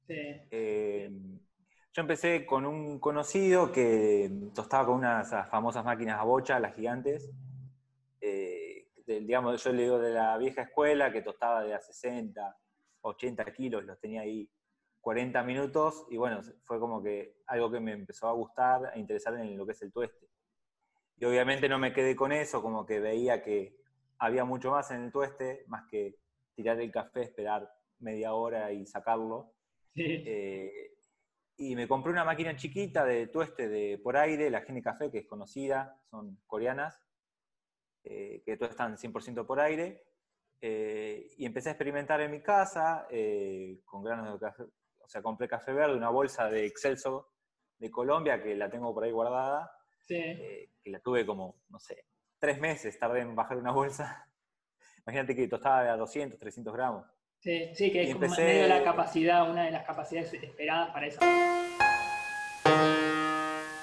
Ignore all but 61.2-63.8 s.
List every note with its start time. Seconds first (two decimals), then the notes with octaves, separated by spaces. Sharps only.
61.21 F4
61.80 G#5
62.66 D#3